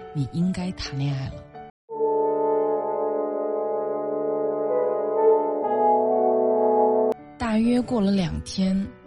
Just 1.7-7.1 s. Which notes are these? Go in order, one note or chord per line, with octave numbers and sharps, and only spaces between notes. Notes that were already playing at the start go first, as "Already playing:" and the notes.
D2 D3 G#3 A4
B4
A4
B2 A3 G#4
F#4
G#4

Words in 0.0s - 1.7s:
你应该谈恋爱了？